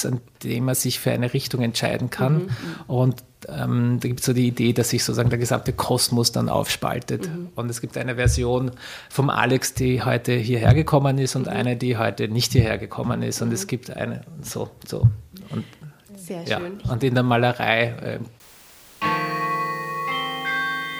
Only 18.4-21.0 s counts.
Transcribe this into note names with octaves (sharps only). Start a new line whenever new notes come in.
D#3 F3 A3 C#6 B6 D#7
A#6
C4 C7 G7
G6 B6 C7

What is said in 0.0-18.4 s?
an dem er sich für eine Richtung entscheiden kann. Und ähm, da gibt es so die Idee, dass sich sozusagen der gesamte Kosmos dann aufspaltet. Und es gibt eine Version vom Alex, die heute hierher gekommen ist und eine, die heute nicht hierher gekommen ist. Und es gibt eine, so, so. Und, Sehr ja. schön. und in der Malerei äh,